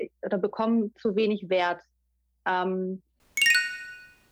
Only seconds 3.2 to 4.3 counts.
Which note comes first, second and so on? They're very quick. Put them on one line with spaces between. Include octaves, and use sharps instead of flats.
C#7 F7 A#6 D#7 F#6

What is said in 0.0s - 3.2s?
oder bekommen zu wenig Wert. Ähm,